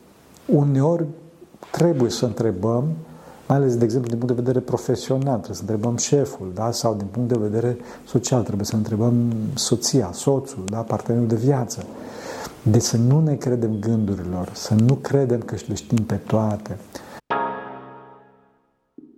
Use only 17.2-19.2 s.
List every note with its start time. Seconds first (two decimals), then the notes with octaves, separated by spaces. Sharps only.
17.30 C2 A3 G#4 F5 A#5